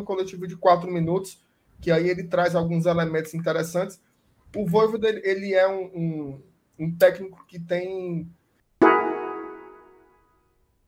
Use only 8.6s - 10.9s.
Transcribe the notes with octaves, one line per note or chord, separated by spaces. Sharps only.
E4 F#4 G#4 A#4 F#5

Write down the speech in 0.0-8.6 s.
coletiva de quatro minutos, que aí ele traz alguns elementos interessantes. O Voivo dele, ele é um, um, um técnico que tem